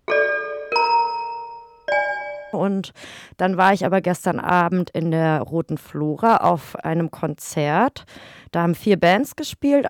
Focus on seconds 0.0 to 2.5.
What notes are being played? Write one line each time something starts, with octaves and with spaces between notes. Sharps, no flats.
G#4 A4 D5
A#4 A#5
D5 G#5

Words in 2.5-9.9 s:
Und dann war ich aber gestern Abend in der Roten Flora auf einem Konzert. Da haben vier Bands gespielt.